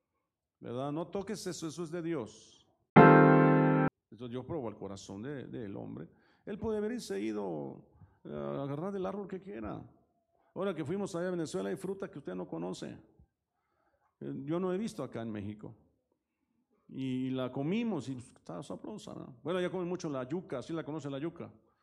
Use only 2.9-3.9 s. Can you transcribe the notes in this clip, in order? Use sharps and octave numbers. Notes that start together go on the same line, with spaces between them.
D#3 G3 C4 F4 A4